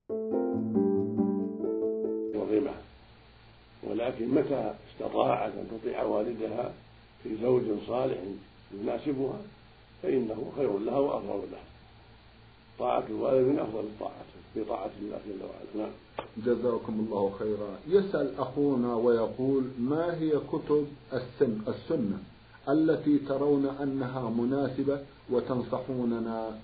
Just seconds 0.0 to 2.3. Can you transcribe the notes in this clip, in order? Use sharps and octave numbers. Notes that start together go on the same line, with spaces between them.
A3
C4 F4 A#4
A2
G3 D4 G4
A2
G3 D4 G4
A3
E4 A4
A3
E4 A4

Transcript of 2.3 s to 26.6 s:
يرغمها ولكن متى استطاعت أن تطيع والدها في زوج صالح يناسبها فإنه خير لها وأفضل لها. طاعة الوالد من أفضل الطاعات في طاعة الله جل وعلا. نعم. جزاكم الله خيرا. يسأل أخونا ويقول ما هي كتب السن السنة التي ترون أنها مناسبة وتنصحوننا